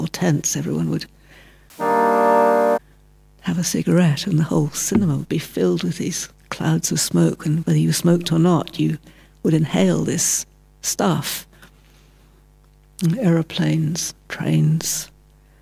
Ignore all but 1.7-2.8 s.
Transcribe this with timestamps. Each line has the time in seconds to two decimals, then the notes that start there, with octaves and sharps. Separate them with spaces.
1.80 D#3 G3 A#3 D4 D#4